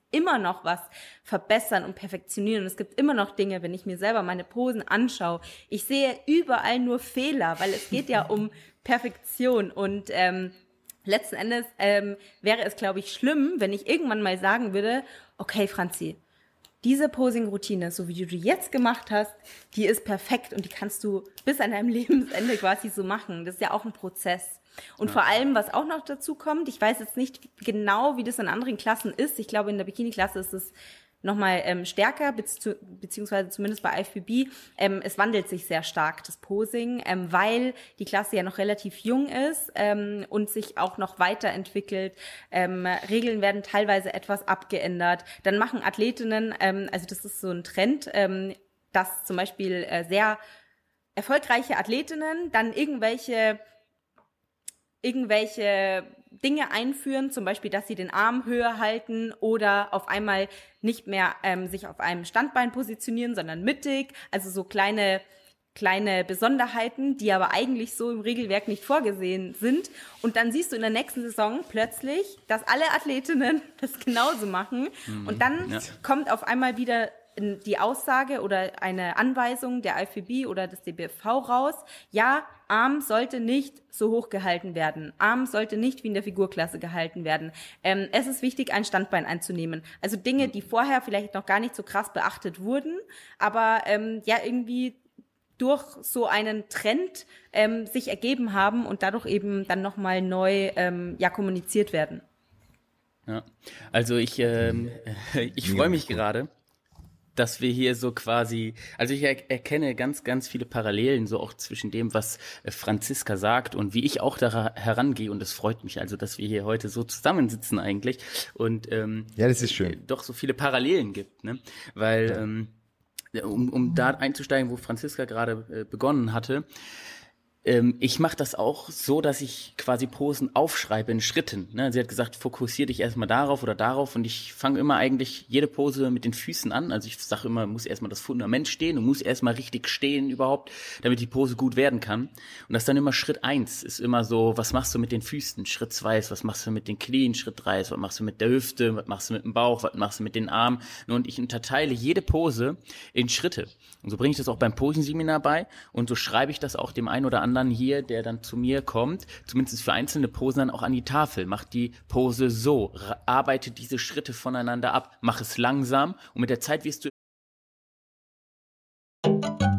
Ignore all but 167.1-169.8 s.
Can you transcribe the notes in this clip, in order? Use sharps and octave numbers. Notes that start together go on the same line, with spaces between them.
C#2 C3 D#3
D4 E5 B5
G2 C#5 F#5 G5